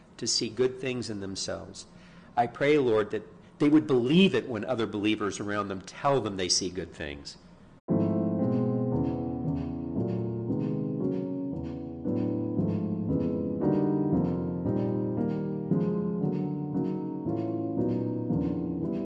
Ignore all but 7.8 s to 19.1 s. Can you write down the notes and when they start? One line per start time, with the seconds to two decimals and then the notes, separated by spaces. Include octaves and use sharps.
7.88 G#2 F3 A3 C4 E4
8.39 B2 G#3 C4
8.92 E2 C#3 E3
9.44 E2 C#3 E3
9.95 A#2 F#3 A3
10.48 C3 D#3 G#3 B3
11.00 C#3 F#3 A#3 C#4 F#4
11.52 E2 C#3 E3
12.04 A2 F#3 B3 D4
12.57 G#2 F3 A3
13.08 F2 C#3 E3 G#3 B3
13.60 D3 G3 A#3 D#4 F#4
14.12 F2 C3 F3 A#3
14.65 A#2 G3 C4 D#4
15.17 D#3 G3 A#3
15.69 F#2 C#3 F3 G#3
16.21 D3 F#3 A#3
16.73 C#3 F#3 A#3 D#4
17.25 A2 E3 A3 C#4 F4
17.77 A#2 F#3 B3 D#4 F#4
18.29 E2 C#3 F3 A#3 D4
18.80 E3 G3 B3 E4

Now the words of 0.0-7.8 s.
to see good things in themselves, I pray, Lord, that they would believe it when other believers around them tell them they see good things